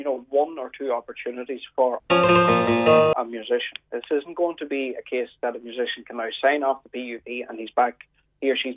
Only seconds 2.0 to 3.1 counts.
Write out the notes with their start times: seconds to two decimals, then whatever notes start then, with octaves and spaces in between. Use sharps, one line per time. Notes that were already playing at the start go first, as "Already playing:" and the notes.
2.10 F3 C#4
2.23 C5
2.29 F3
2.36 C5
2.48 A#2
2.67 A#2
2.86 D#3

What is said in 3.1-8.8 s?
a musician. This isn't going to be a case that a musician can now sign off the PUP and he's back, he or she's